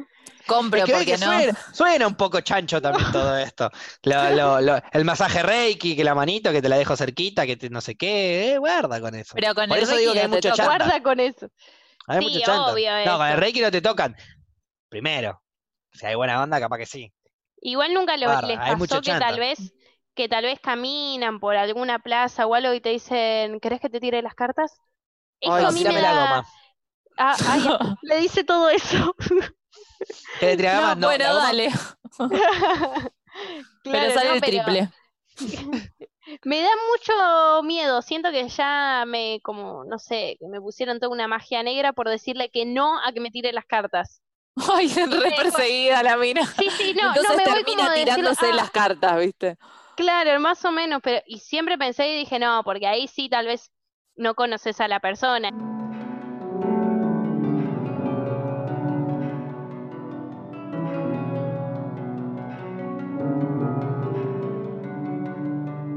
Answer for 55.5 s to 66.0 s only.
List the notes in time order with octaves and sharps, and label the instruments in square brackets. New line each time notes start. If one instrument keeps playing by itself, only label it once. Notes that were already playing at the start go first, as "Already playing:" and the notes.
Already playing: [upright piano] A3 B3
[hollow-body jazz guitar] C#2
C#2
B2
B2
[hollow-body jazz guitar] C#2 [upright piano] F#3
[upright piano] G3
[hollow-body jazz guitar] F#3 [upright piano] A3
[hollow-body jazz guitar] F#3 [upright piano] G3
[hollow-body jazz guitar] G2 [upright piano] E3
[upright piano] D3 [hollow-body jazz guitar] A3
[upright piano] C#3 [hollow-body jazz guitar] G4
[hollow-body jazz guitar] G3
[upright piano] B2
[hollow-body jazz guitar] C#4
[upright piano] B2
C#3
[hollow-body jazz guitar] G4
[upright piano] C#3 [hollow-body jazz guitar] C#4
[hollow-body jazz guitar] E2
[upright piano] D3 [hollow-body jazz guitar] F#3
[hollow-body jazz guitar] F#3
B2
B2
B1
B2
E3
G2
G2
E4
[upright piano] E3 [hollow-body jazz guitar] C#4
[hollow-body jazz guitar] C#4
[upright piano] B2
[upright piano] C#3 [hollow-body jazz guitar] C#4
[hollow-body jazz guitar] C#4
B1
B1
B2
B1
B2
F#3
C#4
C#4
[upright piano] D3
[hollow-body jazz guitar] B1 [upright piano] C#3
[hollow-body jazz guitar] E3
[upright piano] B2
[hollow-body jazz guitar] B1 [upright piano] C#3
[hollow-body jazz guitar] E3
[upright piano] G3 [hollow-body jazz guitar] A3
[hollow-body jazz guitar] F#2
A3
F#2
D3
F#3
D3
D2
D3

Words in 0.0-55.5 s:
Compro, que porque que no. suena, suena un poco chancho también todo esto. Lo- lo- lo- el masaje Reiki, que la manito, que te la dejo cerquita, que te- no sé qué, eh, guarda con eso. Pero con Por el eso digo Reiki que hay no te mucho. Guarda con eso. Hay Sí, mucho obvio No, con el. Reiki no te tocan. Primero, si hay buena onda, capaz que sí. Igual nunca lo, les pasó que tal vez, que tal vez caminan por alguna plaza o algo y te dicen, ¿querés que te tire las cartas? Eso Ay, a mí me tírame la goma. Ah, ay, le dice todo eso. ¿Qué le tiraba No, más? No, bueno, la goma- dale. pero sale no, el triple. Me da mucho miedo. Siento que ya me, como, no sé, que me pusieron toda una magia negra por decirle que no a que me tire las cartas. Ay, re perseguida la mina. Sí, sí, no, no Entonces me voy como termina tirándose "Ah, las cartas, ¿viste? Claro, más o menos, pero y siempre pensé y dije, no, porque ahí sí tal vez no conoces a la persona.